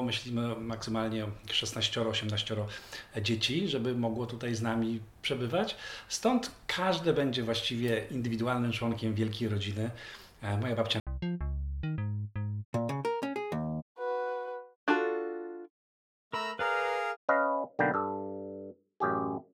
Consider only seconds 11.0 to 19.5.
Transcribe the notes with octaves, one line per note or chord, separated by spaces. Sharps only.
C2
F3
C#2
D#3
G#2
G#2
A#2
C#3
A#4
C#4
G#4
D#2
F#4 B4
D4 F4 F#4 A4
A3 A#4 A#5 B5 E6
G#4 A#4 B4 D5 F5 A#5
C#4 B4 D#5 F5
B1 D3 A#3 B4 G5
G2 A4
A1 F#2 G4 G#4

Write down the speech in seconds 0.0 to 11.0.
myślimy maksymalnie o 16-18 dzieci, żeby mogło tutaj z nami przebywać. Stąd każde będzie właściwie indywidualnym członkiem wielkiej rodziny. E, Moja babcia